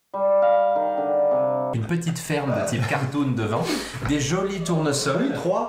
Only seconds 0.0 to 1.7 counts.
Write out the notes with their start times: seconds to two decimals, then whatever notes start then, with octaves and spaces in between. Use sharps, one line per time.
0.14 G3
0.42 F5
0.76 D#3
0.97 D3
1.31 C3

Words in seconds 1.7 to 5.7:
une petite ferme de type cartoon devant, des jolis tournesols, trois.